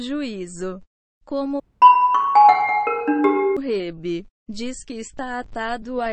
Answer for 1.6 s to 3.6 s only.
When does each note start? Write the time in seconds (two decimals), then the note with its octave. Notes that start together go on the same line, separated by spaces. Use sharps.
1.82 B5
2.14 C#6
2.35 G#5
2.49 F#5
2.69 F#5
2.87 A#4
3.08 D4
3.24 G4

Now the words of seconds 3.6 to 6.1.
Rebe, diz que está atado a